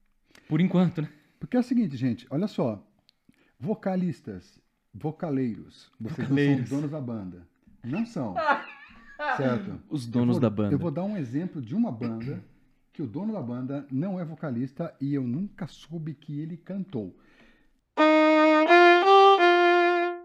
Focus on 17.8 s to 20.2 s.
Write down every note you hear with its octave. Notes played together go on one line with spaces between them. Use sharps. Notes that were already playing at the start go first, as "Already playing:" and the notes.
D#4
F4
G4
F4